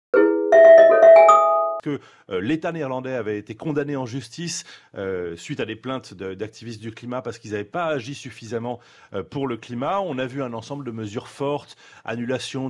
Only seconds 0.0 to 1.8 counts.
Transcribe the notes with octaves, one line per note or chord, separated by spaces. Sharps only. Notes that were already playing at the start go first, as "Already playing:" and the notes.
E4 G#4 B4
E5
E5
D#5
F#4 A4 C#5
E5
G#5
D#6